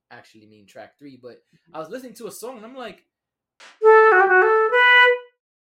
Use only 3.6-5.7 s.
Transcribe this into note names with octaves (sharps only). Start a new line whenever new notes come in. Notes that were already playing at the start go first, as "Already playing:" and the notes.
A4
F#4
G4
F#4
A4
B4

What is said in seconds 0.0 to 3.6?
actually mean track three, but I was listening to a song and I'm like,